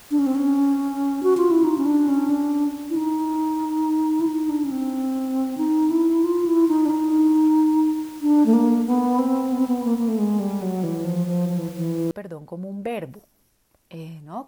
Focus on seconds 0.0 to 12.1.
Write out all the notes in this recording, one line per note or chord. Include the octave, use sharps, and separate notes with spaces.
D4
C#4
C4
C#4
F#4
F4
E4
D#4
C#4
D4
C#4
D4
E4
D#4
E4
D#4
D4
C#4
C4
D#4
E4
F4
E4
D#4
D4
D#4
D4
A3
A#3
B3
C4
B3
C4
B3
A#3
A#3
A3
G#3
G3
F#3
E3
F3
F3
F3
E3
E3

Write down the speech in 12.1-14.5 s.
perdón como un verbo, eh, ¿no?